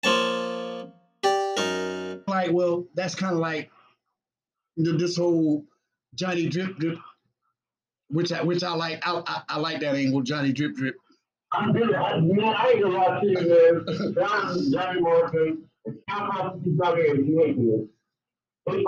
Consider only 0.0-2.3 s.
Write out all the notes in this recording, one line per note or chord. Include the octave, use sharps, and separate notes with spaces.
F3 A#3 C#5 A5
G4 D5
F#2 D#4 A#4